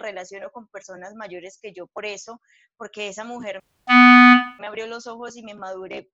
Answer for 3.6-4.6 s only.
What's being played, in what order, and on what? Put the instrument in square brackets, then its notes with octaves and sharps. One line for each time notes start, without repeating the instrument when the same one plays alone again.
[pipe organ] B3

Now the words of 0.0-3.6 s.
relaciono con personas mayores que yo por eso, porque esa mujer